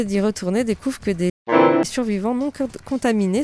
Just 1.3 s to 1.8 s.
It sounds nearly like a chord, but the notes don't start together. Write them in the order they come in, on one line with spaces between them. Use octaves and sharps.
A#2 E3 C4 D3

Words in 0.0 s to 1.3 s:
d'y retourner découvre que des